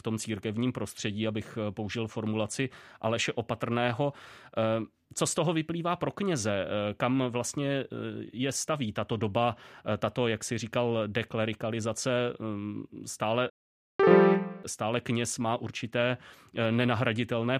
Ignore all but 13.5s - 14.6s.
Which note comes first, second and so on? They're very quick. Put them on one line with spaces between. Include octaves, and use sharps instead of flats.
G4 A4 F3 G3